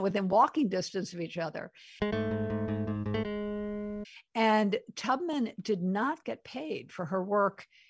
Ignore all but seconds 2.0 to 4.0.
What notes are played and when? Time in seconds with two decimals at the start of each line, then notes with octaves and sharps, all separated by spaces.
2.02 G#3
2.12 G#2 A3
2.31 G#2
2.50 G#2
2.68 G#2
2.87 G#2
3.06 G#2
3.14 A3
3.25 G#3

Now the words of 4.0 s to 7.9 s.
and Tubman did not get paid for her work